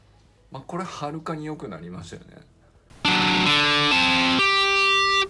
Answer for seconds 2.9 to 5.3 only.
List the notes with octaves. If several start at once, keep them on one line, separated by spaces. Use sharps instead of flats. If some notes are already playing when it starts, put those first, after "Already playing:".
F#3 D4
D3
C4 A5
G4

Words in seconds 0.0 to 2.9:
まあこれはるかに良くなりましたよね。